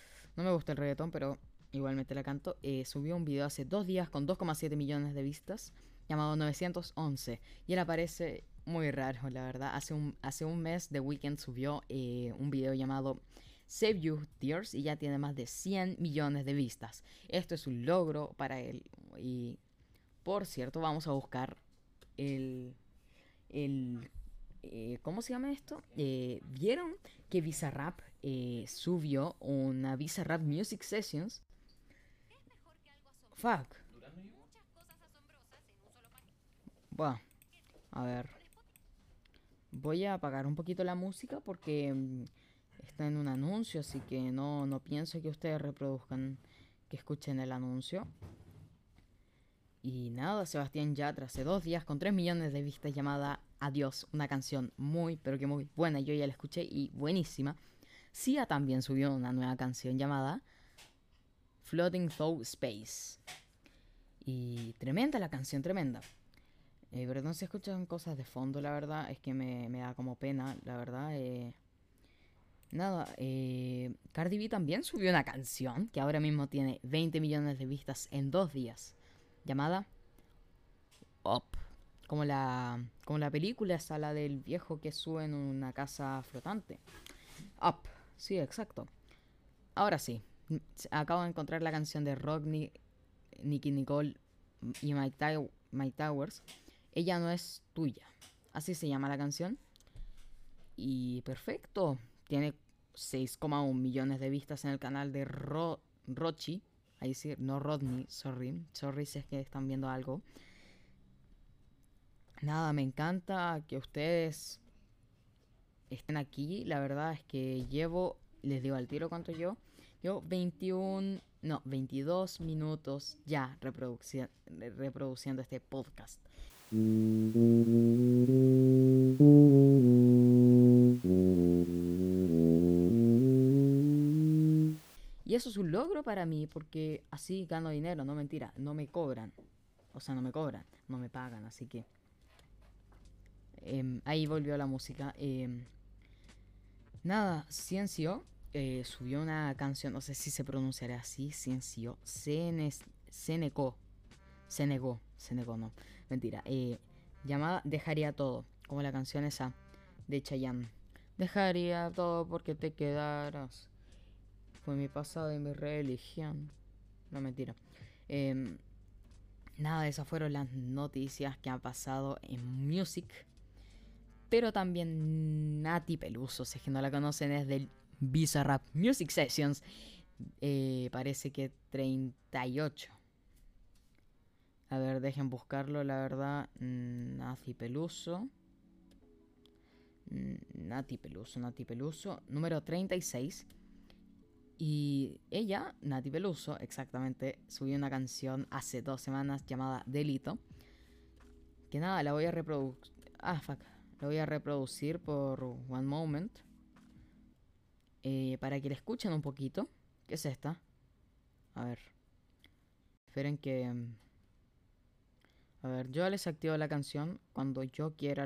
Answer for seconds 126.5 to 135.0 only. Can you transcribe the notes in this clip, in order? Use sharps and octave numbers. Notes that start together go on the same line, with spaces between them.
A2
A#2
A#2
B2
C3
D3
C#3
B2
F#2
F2
F2
F#2
E2
F2
A#2
C3
C#3
D3
D#3